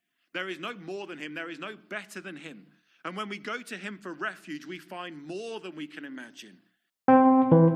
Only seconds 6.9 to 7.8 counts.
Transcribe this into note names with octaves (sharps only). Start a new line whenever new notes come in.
C4
E3